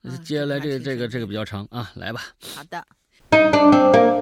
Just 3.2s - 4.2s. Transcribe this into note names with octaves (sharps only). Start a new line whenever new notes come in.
D#4
D4
C4
A#3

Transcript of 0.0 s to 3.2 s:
接下来这个这个这个比较长啊，来吧。好的，